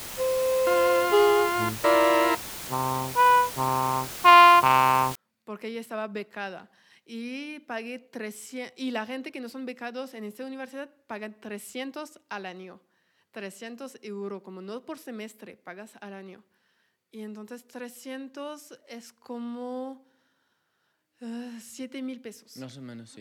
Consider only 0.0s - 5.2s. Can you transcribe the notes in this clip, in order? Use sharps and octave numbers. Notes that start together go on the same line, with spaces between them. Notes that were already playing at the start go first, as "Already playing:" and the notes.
C5
F4
G#4
A2
E4 F4 A#4 D5
C3
B4
C3
F4
C3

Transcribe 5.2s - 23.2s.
porque ella estaba becada. Y pagué 300, y la gente que no son becados en esta universidad pagan 300 al año. 300 euros, como no por semestre, pagas al año. Y entonces 300 es como 7 mil pesos. Más o menos, sí.